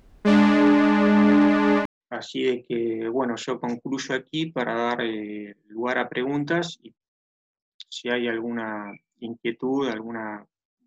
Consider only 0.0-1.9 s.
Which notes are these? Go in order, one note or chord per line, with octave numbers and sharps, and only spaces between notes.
G#3 D4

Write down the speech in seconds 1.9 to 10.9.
Así de que, bueno, yo concluyo aquí para dar eh, lugar a preguntas y si hay alguna inquietud, alguna